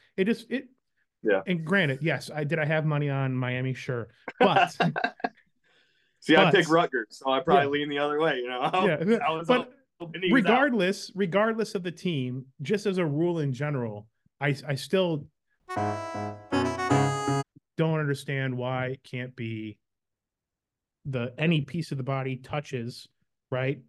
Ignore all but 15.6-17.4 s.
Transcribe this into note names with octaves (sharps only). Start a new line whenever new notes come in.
F#4
G#2 E4
G#2
F#2 B2 C#4
E4
F#4
G#2 C#3 B3 E4 G#4
C#3